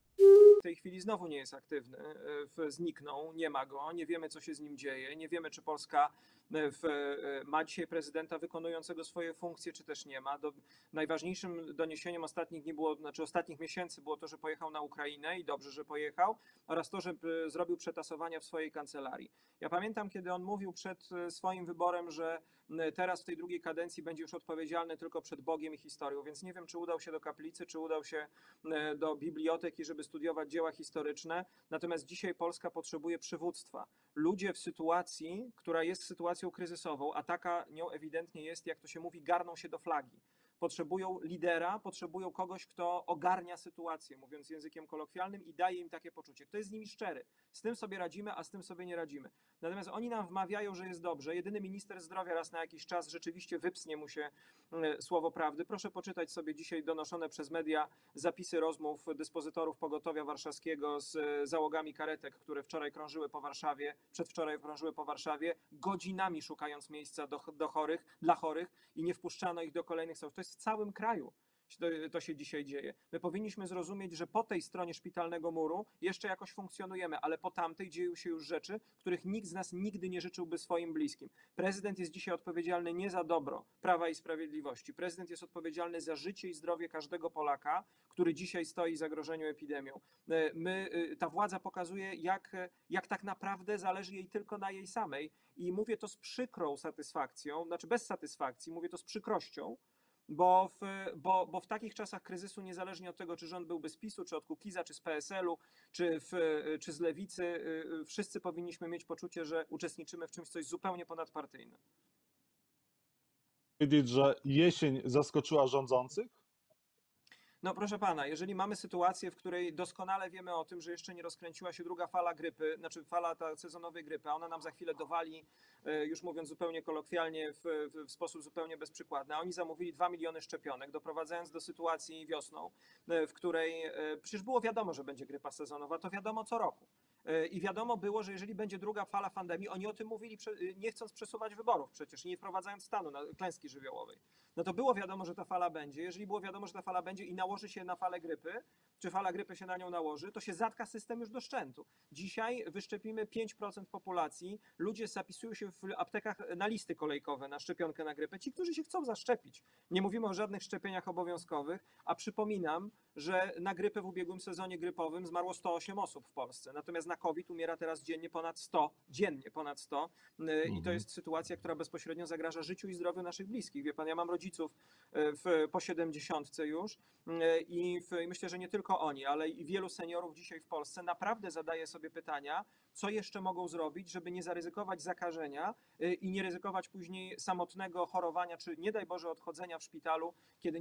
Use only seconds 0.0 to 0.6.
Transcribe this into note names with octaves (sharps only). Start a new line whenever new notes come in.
G4
G#4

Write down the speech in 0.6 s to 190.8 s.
tej chwili znowu nie jest aktywny. Zniknął, nie ma go, nie wiemy co się z nim dzieje, nie wiemy czy Polska e, w, e, ma dzisiaj prezydenta wykonującego swoje funkcje, czy też nie ma. Do, najważniejszym doniesieniem ostatnich dni było, znaczy ostatnich miesięcy było to, że pojechał na Ukrainę i dobrze, że pojechał oraz to, że zrobił przetasowania w swojej kancelarii. Ja pamiętam, kiedy on mówił przed e, swoim wyborem, że teraz w tej drugiej kadencji będzie już odpowiedzialny tylko przed Bogiem i historią, więc nie wiem, czy udał się do kaplicy, czy udał się e, do biblioteki, żeby studiować dzieła historyczne. Natomiast dzisiaj Polska potrzebuje przywództwa. Ludzie w sytuacji, która jest sytuacją kryzysową, a taka nią ewidentnie jest, jak to się mówi, garną się do flagi potrzebują lidera, potrzebują kogoś, kto ogarnia sytuację, mówiąc językiem kolokwialnym, i daje im takie poczucie. Kto jest z nimi szczery. Z tym sobie radzimy, a z tym sobie nie radzimy. Natomiast oni nam wmawiają, że jest dobrze. Jedyny minister zdrowia raz na jakiś czas rzeczywiście wypsnie mu się e, słowo prawdy. Proszę poczytać sobie dzisiaj donoszone przez media zapisy rozmów dyspozytorów pogotowia warszawskiego z e, załogami karetek, które wczoraj krążyły po Warszawie, przedwczoraj krążyły po Warszawie, godzinami szukając miejsca do, do chorych, dla chorych i nie wpuszczano ich do kolejnych salów. To jest w całym kraju to się dzisiaj dzieje. My powinniśmy zrozumieć, że po tej stronie szpitalnego muru jeszcze jakoś funkcjonujemy, ale po tamtej dzieją się już rzeczy, których nikt z nas nigdy nie życzyłby swoim bliskim. Prezydent jest dzisiaj odpowiedzialny nie za dobro prawa i sprawiedliwości. Prezydent jest odpowiedzialny za życie i zdrowie każdego Polaka, który dzisiaj stoi w zagrożeniu epidemią. E, my, e, ta władza pokazuje, jak, jak tak naprawdę zależy jej tylko na jej samej. I mówię to z przykrą satysfakcją, znaczy bez satysfakcji, mówię to z przykrością, bo w, bo, bo w takich czasach kryzysu, niezależnie od tego, czy rząd byłby z PiSu, czy od Kukiza, czy z PSL-u, czy, w, czy z Lewicy, y, wszyscy powinniśmy mieć poczucie, że uczestniczymy w czymś, coś zupełnie ponadpartyjne. Powiedzieć, że jesień zaskoczyła rządzących? No proszę pana, jeżeli mamy sytuację, w której doskonale wiemy o tym, że jeszcze nie rozkręciła się druga fala grypy, znaczy fala ta sezonowej grypy, a ona nam za chwilę dowali, e, już mówiąc zupełnie kolokwialnie, w, w sposób zupełnie bezprzykładny, a oni zamówili 2 miliony szczepionek, doprowadzając do sytuacji wiosną, e, w której e, przecież było wiadomo, że będzie grypa sezonowa, to wiadomo co roku. I wiadomo było, że jeżeli będzie druga fala pandemii, oni o tym mówili, nie chcąc przesuwać wyborów przecież, nie wprowadzając stanu na klęski żywiołowej. No to było wiadomo, że ta fala będzie. Jeżeli było wiadomo, że ta fala będzie i nałoży się na falę grypy, czy fala grypy się na nią nałoży, to się zatka system już do szczętu. Dzisiaj wyszczepimy 5% populacji, ludzie zapisują się w aptekach na listy kolejkowe na szczepionkę na grypę, ci, którzy się chcą zaszczepić. Nie mówimy o żadnych szczepieniach obowiązkowych, a przypominam, że na grypę w ubiegłym sezonie grypowym zmarło 108 osób w Polsce, natomiast na COVID umiera teraz dziennie ponad 100, dziennie ponad 100 mhm. i to mhm. jest sytuacja, która bezpośrednio zagraża życiu i zdrowiu naszych bliskich. Wie pan, ja mam rodziców e, w, po 70 już e, i w, myślę, że nie tylko oni, ale i wielu seniorów dzisiaj w Polsce naprawdę zadaje sobie pytania, co jeszcze mogą zrobić, żeby nie zaryzykować zakażenia i nie ryzykować później samotnego chorowania, czy nie daj Boże odchodzenia w szpitalu, kiedy